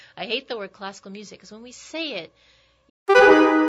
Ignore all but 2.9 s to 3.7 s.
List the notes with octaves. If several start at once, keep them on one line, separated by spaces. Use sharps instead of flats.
G4
B4
G#4
D#4